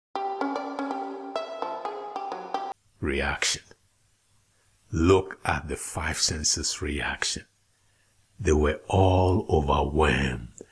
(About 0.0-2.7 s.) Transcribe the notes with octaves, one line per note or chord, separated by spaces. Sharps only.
G4
C#4
D5
C#4
G4
E5
F3
G#4
G4
F#3
G4